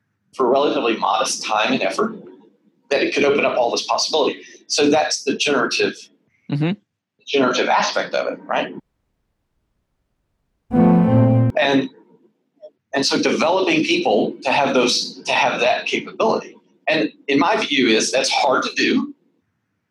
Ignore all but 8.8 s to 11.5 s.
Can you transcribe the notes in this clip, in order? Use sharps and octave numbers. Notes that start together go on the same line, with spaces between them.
F3 A3 B3
A#2 C4